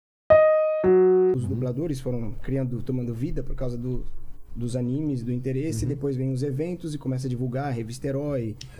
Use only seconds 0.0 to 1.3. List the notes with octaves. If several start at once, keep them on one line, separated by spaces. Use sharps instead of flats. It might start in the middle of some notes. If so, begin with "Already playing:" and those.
D#5
F#3